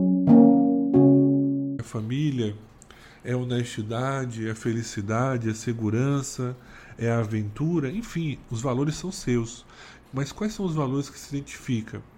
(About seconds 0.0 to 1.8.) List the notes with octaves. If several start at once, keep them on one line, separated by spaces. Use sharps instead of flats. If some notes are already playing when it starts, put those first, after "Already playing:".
Already playing: F#3 C#4
D#3 A#3 C#4
C#3 G#3 C#4 F#4